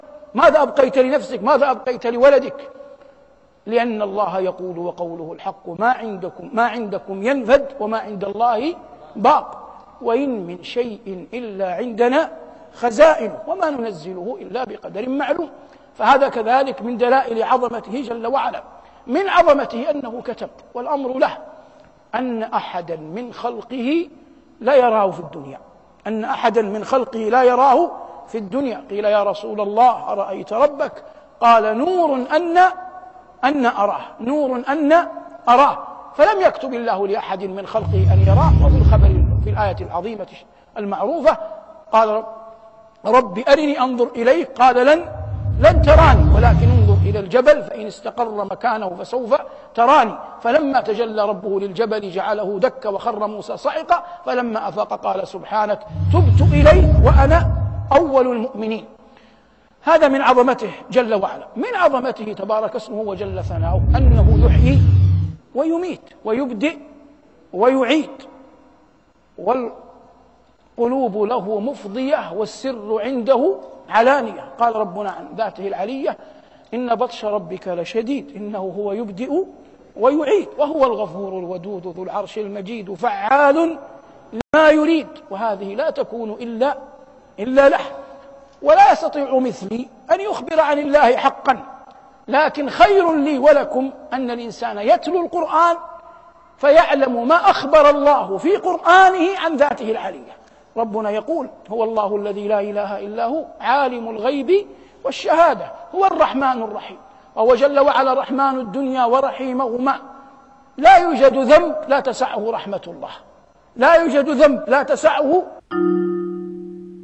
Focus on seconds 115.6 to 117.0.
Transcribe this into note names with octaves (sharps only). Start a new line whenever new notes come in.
F#3 D#4 F4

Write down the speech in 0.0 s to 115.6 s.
ماذا أبقيت لنفسك؟ ماذا أبقيت لولدك؟ لأن الله يقول وقوله الحق ما عندكم ما عندكم ينفد وما عند الله باق. وإن من شيء إلا عندنا خزائن وما ننزله إلا بقدر معلوم. فهذا كذلك من دلائل عظمته جل وعلا. من عظمته أنه كتب والأمر له أن أحدا من خلقه لا يراه في الدنيا. أن أحدا من خلقه لا يراه في الدنيا. قيل يا رسول الله أرأيت ربك؟ قال نور أن أن أراه. نور أن أراه. فلم يكتب الله لأحد من خلقه أن يراه وفي الخبر في الآية العظيمة المعروفة قال رب أرني أنظر إليك قال لن لن تراني ولكن انظر إلى الجبل فإن استقر مكانه فسوف تراني. فلما تجلى ربه للجبل جعله دك وخر موسى صعقا فلما أفاق قال سبحانك تبت إليك وأنا أول المؤمنين. هذا من عظمته جل وعلا. من عظمته تبارك اسمه وجل ثناؤه أنه يحيي ويميت ويبدئ ويعيد. والقلوب له مفضية والسر عنده علانية. قال ربنا عن ذاته العلية إن بطش ربك لشديد إنه هو يبدئ ويعيد وهو الغفور الودود ذو العرش المجيد فعال لما يريد. وهذه لا تكون إلا إلا له ولا يستطيع مثلي أن يخبر عن الله حقا. لكن خير لي ولكم أن الإنسان يتلو القرآن فيعلم ما أخبر الله في قرآنه عن ذاته العلية. ربنا يقول هو الله الذي لا إله إلا هو عالم الغيب والشهادة هو الرحمن الرحيم. وهو جل وعلا رحمن الدنيا ورحيمهما. لا يوجد ذنب لا تسعه رحمة الله. لا يوجد ذنب لا تسعه